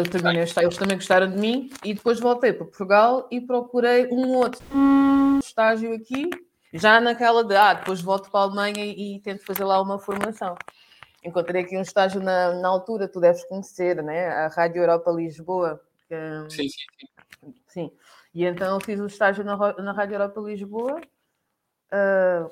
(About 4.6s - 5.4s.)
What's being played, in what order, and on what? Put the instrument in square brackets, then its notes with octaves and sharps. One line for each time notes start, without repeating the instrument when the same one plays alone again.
[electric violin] C#4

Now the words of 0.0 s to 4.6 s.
eu terminei o estágio, eles também gostaram de mim. E depois voltei para Portugal e procurei um outro